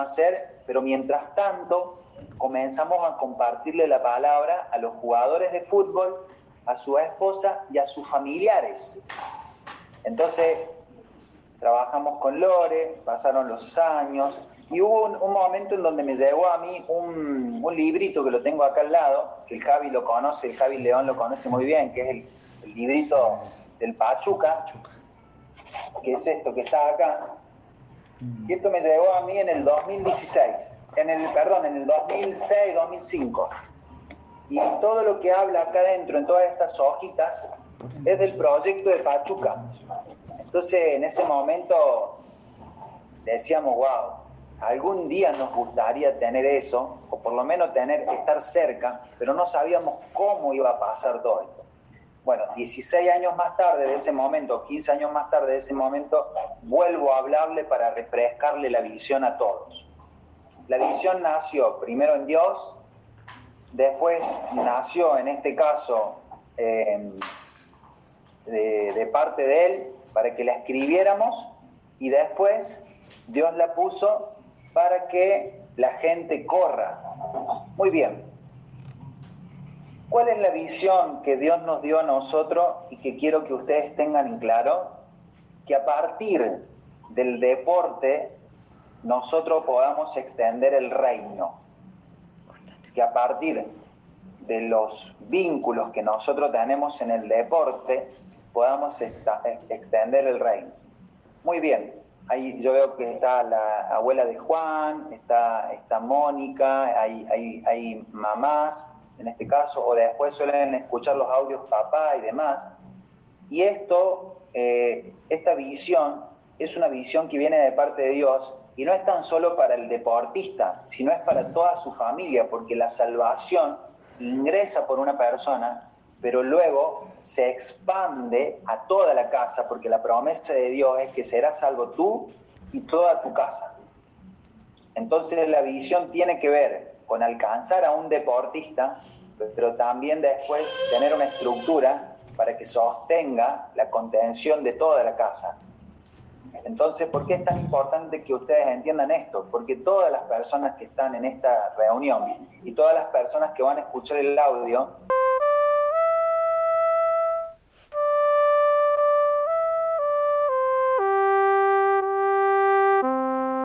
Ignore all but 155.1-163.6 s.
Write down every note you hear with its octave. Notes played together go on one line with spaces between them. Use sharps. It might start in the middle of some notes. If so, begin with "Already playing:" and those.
Already playing: C5
D5
E5
D5
D5
E5
D5
C5
G4
G4
C4